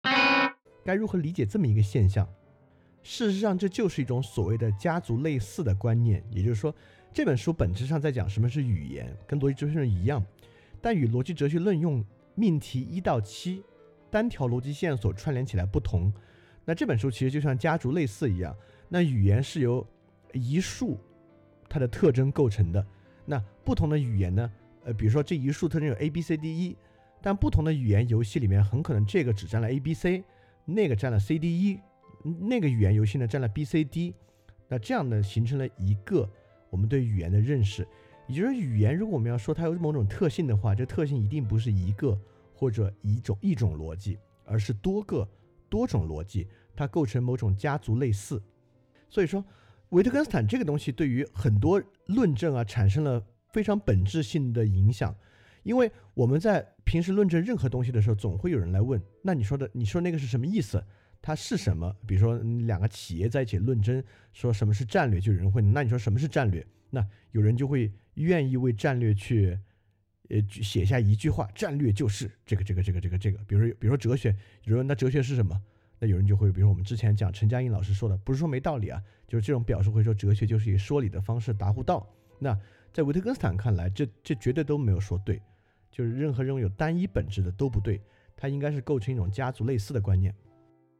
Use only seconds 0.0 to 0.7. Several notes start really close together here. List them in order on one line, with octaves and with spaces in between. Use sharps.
C4 C#4 B4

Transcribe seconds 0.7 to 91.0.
该如何理解这么一个现象？事实上，这就是一种所谓的家族类似的观念。也就是说，这本书本质上在讲什么是语言，跟逻辑哲学论一样，但与逻辑哲学论用命题一到七单条逻辑线索串联起来不同。那这本书其实就像家族类似一样，那语言是由一束它的特征构成的。那不同的语言呢？呃，比如说这一束特征有 A、B、C、D、E。但不同的语言游戏里面，很可能这个只占了 A、B、C，那个占了 C、D、E，那个语言游戏呢占了 B、C、D，那这样呢形成了一个我们对语言的认识。也就是语言，如果我们要说它有某种特性的话，这特性一定不是一个或者一种一种逻辑，而是多个多种逻辑，它构成某种家族类似。所以说，维特根斯坦这个东西对于很多论证啊产生了非常本质性的影响。因为我们在平时论证任何东西的时候，总会有人来问：那你说的，你说那个是什么意思？它是什么？比如说两个企业在一起论证，说什么是战略，就有人会，那你说什么是战略？那有人就会愿意为战略去，呃，写下一句话：战略就是这个这个这个这个这个。比如说，比如说哲学，有人问那哲学是什么？那有人就会，比如说我们之前讲陈嘉映老师说的，不是说没道理啊，就是这种表述会说哲学就是以说理的方式达乎道。那在维特根斯坦看来，这这绝对都没有说对。就是任何认为有单一本质的都不对，它应该是构成一种家族类似的观念。